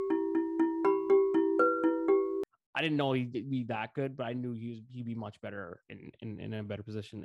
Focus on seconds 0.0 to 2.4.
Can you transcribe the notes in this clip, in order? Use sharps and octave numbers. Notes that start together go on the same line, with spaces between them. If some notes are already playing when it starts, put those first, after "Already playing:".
Already playing: G4
E4
E4
E4
G4 B5
G4
E4
B4
E4
G4